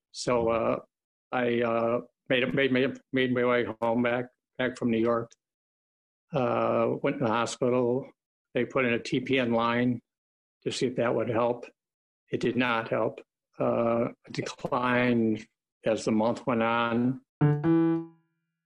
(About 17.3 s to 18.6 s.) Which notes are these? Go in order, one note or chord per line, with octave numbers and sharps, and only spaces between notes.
D3
E3